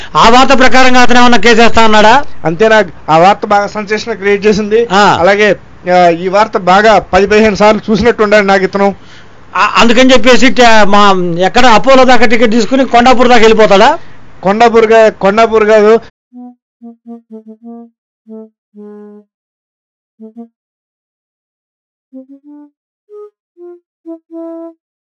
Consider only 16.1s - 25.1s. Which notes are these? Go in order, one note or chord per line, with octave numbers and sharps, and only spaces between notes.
B3
A#3
A#3
A3
A3
A#3
A3
G#3
A3
A#3
C4
C#4
D4
G#4
F4
E4
E4